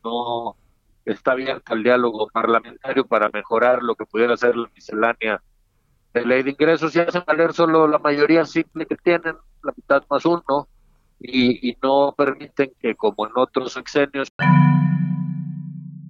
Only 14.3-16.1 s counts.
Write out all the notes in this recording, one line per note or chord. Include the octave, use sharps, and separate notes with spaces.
D3 F3 F#3 B3 B5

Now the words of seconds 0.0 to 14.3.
no está abierta al diálogo parlamentario para mejorar lo que pudiera ser la miscelánea de ley de ingresos y hacen valer solo la mayoría simple que tienen, la mitad más uno, y, y no permiten que como en otros sexenios,